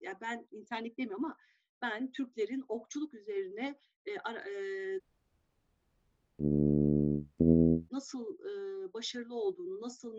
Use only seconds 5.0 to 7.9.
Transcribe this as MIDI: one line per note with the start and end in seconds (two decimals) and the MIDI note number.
6.40 7.16 38
7.40 7.73 40